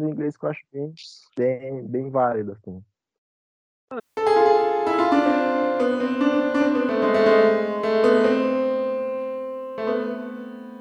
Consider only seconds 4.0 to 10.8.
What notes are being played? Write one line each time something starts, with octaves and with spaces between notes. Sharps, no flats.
A4
G#4
F4
G#4
E4
F4
D4
C4
B3
C4
D4
D4
C4
B3
A3
G#3
A3
G#3
A3
B3
C4
A3
B3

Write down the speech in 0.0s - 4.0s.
no inglês que eu acho bem, bem, bem válido, assim. Ah,